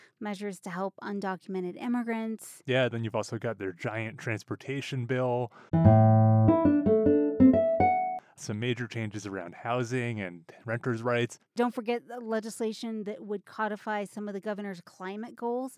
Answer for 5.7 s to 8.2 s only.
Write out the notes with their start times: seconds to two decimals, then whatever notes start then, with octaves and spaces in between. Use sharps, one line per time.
5.73 E3
5.85 A2
6.48 E4
6.65 D4
6.86 A3
7.06 D4
7.40 C4
7.53 E5
7.80 F#5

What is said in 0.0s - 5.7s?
measures to help undocumented immigrants. Yeah, then you've also got their giant transportation bill,